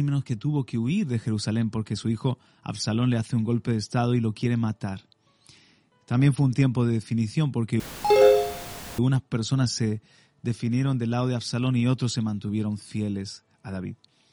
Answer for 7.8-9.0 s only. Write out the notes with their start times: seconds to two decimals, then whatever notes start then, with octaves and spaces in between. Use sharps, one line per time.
8.04 G#5
8.10 G#4
8.16 C5
8.22 F5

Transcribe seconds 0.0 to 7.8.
menos que tuvo que huir de Jerusalén porque su hijo Absalón le hace un golpe de estado y lo quiere matar. También fue un tiempo de definición porque